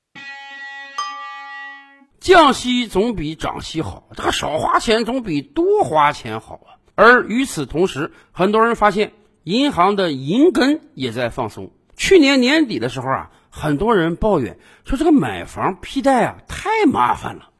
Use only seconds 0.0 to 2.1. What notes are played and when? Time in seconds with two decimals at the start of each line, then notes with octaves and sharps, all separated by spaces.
0.16 C#4 G#5
0.98 D6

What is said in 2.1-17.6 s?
降息总比涨息好，这个少花钱总比多花钱好啊。而与此同时，很多人发现银行的银根也在放松。去年年底的时候啊，很多人抱怨说这个买房批贷啊太麻烦了。